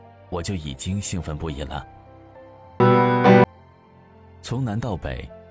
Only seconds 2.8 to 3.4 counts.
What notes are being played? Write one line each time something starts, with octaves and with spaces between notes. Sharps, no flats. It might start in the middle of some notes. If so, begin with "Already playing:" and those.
Already playing: B2 G3 B3 E6
B2 G3 B3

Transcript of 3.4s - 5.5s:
从南到北，